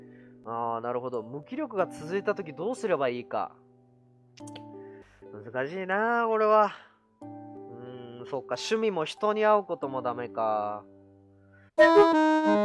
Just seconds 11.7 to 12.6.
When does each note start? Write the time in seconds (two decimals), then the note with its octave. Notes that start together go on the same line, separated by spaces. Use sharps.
11.79 E4 D#5
11.95 G#4
12.13 D#4
12.46 G#3